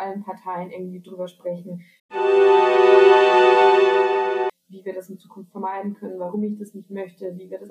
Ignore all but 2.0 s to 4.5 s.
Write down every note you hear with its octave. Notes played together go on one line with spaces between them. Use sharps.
F#4 G4 B4 D#5 F#5 A5